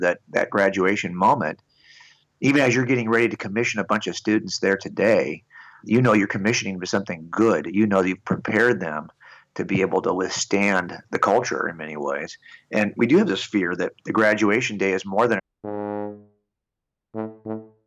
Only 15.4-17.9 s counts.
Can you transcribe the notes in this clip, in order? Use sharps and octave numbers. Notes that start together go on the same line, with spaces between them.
G#2
A2
A2